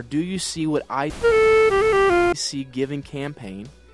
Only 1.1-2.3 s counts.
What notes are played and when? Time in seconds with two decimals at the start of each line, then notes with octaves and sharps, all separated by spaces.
1.24 A#4
1.32 A4
1.70 G4
1.81 A4
1.93 G4
2.10 F4